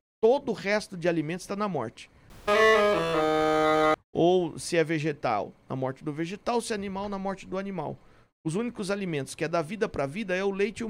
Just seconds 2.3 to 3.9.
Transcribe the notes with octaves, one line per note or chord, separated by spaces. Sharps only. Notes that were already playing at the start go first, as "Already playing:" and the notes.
G#3
A3
G#3
E3
D#3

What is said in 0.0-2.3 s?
Todo o resto de alimentos está na morte.